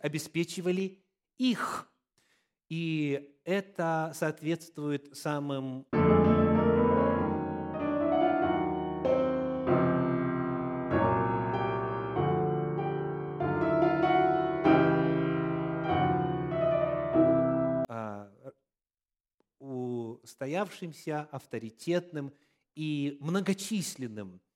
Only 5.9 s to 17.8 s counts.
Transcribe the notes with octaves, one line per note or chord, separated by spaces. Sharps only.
F2 D3 F3 A3 A4
G#3 G#4
A3 A4
A3 A4
A#3 A#4
B3 B4
C5
C#4 C#5
G#2 D#3 F#3
D#5
D4 D5
E4 E5
F#5
F4 F5
D#2 D#3 F#3 F#4 F#5
C4 C5
C#2 C3 F3
C2 A#2 F#3 C#4 C#5
G4 G5
D2 D3 F3 F#4 F#5
G4 G5
D#2 D3 F#3 F4 F5
E4 E5
F4 F5
F#4 F#5
C#2 C#3 E3 G4 G5
G5
D#2 C#3 F3 F#4 F#5
E5
D#5
D5
D#4 D#5
C2 C3 E3 E4 E5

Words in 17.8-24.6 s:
а, устоявшимся, авторитетным и многочисленным